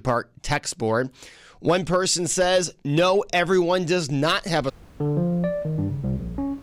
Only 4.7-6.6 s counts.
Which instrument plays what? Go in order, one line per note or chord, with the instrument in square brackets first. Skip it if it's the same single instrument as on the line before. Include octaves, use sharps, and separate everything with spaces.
[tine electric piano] D3
F3
D5
D#3
G2
C#3
C2
A#1
C#4